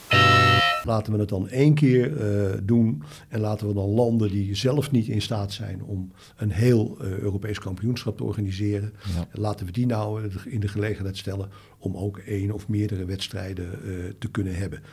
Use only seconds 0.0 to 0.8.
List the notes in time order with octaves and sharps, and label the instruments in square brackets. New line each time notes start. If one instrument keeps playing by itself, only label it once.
[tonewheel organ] G2 B2 [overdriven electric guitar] D#5 F5 [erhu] E6